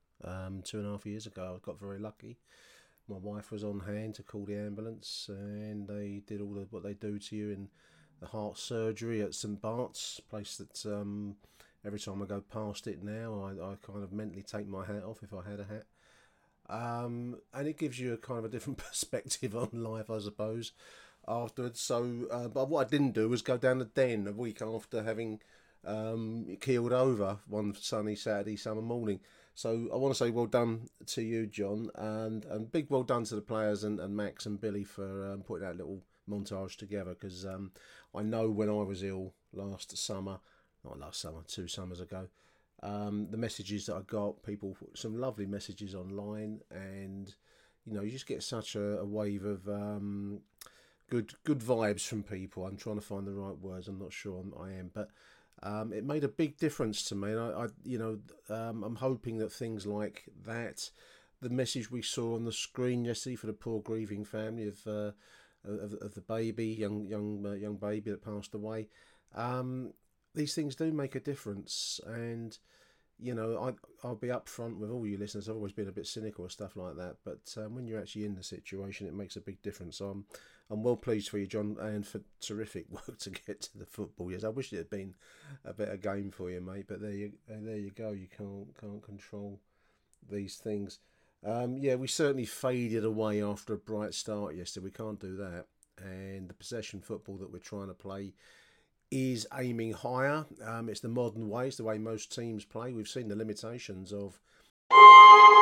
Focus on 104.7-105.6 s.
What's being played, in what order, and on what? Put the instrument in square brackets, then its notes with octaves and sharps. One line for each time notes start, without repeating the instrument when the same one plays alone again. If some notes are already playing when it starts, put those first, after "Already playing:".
[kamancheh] G#4 C6